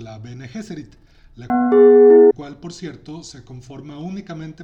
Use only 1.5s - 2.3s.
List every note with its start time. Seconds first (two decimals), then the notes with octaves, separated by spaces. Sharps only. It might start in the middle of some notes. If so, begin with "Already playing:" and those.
Already playing: B3 F#5
1.72 G#4
2.10 E4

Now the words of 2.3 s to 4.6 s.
cual, por cierto, se conforma únicamente